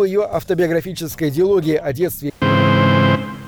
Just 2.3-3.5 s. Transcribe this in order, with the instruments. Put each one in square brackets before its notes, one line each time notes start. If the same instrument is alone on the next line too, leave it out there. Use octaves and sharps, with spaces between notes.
[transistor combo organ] G#2 C#3 E3 C4 C5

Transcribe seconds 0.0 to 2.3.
ее автобиографической диалогии о детстве